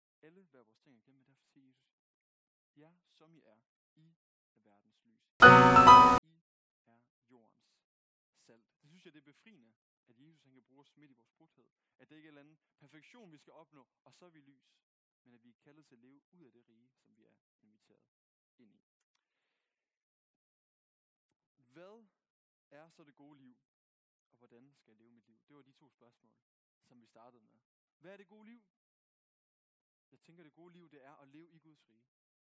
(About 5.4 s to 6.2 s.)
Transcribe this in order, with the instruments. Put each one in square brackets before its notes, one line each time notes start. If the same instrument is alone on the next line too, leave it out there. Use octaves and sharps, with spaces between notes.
[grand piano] C3 F#3 B3 D#6 F#6
E6
B5 D#6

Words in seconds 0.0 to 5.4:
alle hver vores ting at kæmpe, derfor siger Jesus, ja, som I er, I er verdens lys.